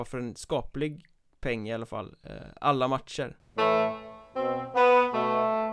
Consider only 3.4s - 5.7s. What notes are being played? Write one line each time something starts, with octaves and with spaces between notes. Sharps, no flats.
A2 E3 A3
B2 C4
B3
B2 A3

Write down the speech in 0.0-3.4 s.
för en skaplig peng i alla fall eh, alla matcher.